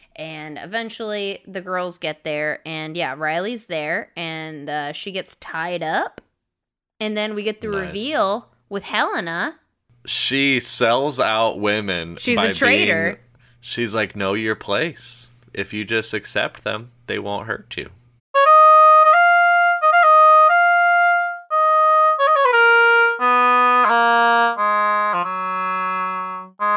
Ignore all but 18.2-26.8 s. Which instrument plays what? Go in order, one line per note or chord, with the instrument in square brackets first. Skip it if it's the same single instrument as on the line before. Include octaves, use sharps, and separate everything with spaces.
[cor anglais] C#5
D#5
D#5
F5
D#5
F5
D#5
F5
D#5
C#5
D#5
C#5
B4
A#4
B3
G#3
A#3
G#3
F3
F#3
G#3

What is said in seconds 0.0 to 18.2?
And eventually, the girls get there, and yeah, Riley's there, and uh, she gets tied up, and then we get the Nice. reveal with Helena. She sells out women. She's by a traitor. being- she's like, know your place. If you just accept them, they won't hurt you.